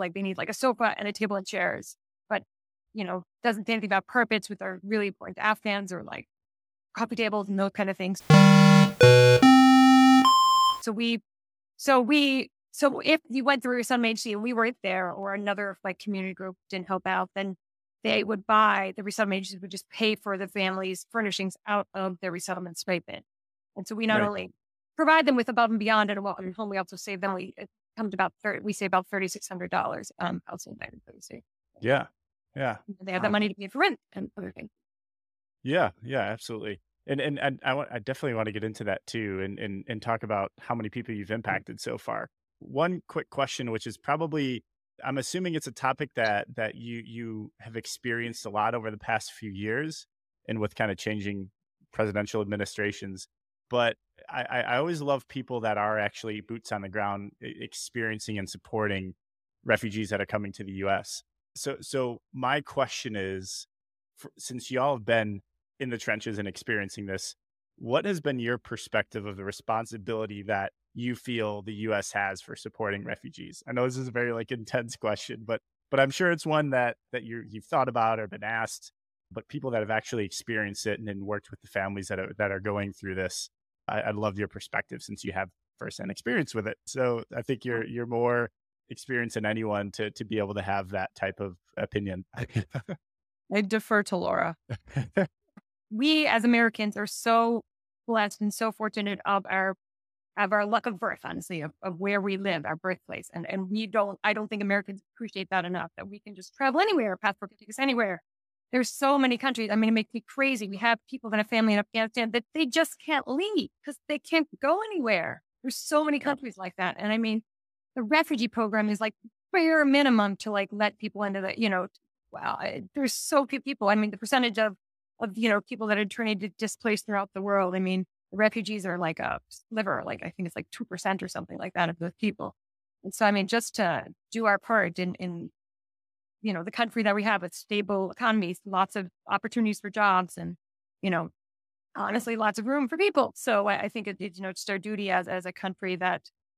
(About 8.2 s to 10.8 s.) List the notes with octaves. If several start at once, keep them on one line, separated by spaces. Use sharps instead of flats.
D#3 G3
B2 B4
C4
C6